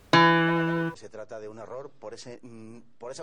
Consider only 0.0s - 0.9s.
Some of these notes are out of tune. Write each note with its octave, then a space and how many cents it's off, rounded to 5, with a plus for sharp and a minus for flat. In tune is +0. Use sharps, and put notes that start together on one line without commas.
E3 +15